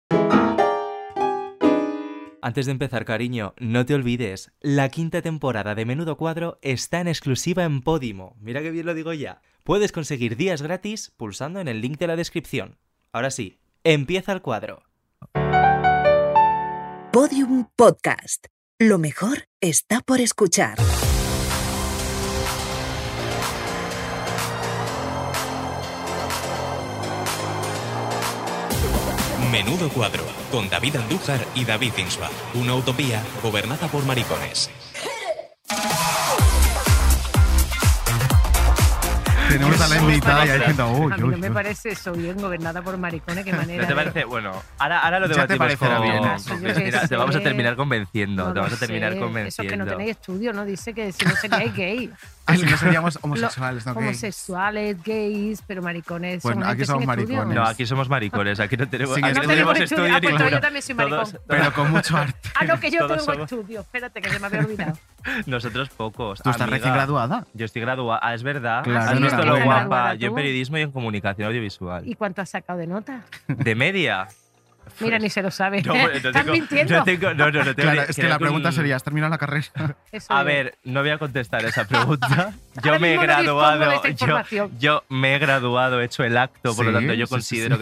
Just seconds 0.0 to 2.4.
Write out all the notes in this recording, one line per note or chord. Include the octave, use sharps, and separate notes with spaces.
E3 G#3
A1 E2 A#4 A#5 D#6 E6
G#4 D5 F5 G5 A#5
G4 G#5
D4 D#4 G#4 B4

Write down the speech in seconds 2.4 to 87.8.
Antes de empezar, cariño, no te olvides, la quinta temporada de Menudo Cuadro está en exclusiva en Podimo. Mira que bien lo digo ya. Puedes conseguir días gratis pulsando en el link de la descripción. Ahora sí, empieza el cuadro. Podium Podcast. Lo mejor está por escuchar. Menudo cuadro, con David Andújar y David Insua. Una utopía gobernada por maricones. Tenemos a la invitada y hay gente. uy, A mí no me parece eso bien gobernada por maricones, qué manera. ¿No te parece? Bueno, ahora, ahora lo te debatimos parecerá con, bien, con ¿eh? Cristina. qué Te vamos a terminar convenciendo. No te a terminar sé. Eso convenciendo. que no tenéis estudio, ¿no? Dice que si no seríais gay. Ah, si no seríamos homosexuales, ¿no? gays. Homosexuales, gays, pero maricones. Pues son aquí somos maricones. No, aquí somos maricones. Aquí no tenemos, Sin aquí no estudio. tenemos estudio Ah, pues yo también soy maricón. Pero con mucho arte. Ah, no, que yo tengo estudio. Espérate, que se me había olvidado. Nosotros pocos. ¿Tú estás Amiga, recién graduada? Yo estoy graduada. Ah, es verdad. Claro, ¿Has no visto lo guapa? Yo en periodismo y en comunicación audiovisual. ¿Y cuánto has sacado de nota? ¿De media? Mira, ni se lo sabe. No, no Estás tengo- mintiendo. No, tengo, no, no, no tengo Claro, es que la pregunta un- sería, ¿has terminado la carrera? Eso A es. ver, no voy a contestar esa pregunta. Yo me he graduado, yo, información. yo me he graduado, he hecho el acto, por lo tanto yo sí, considero sí.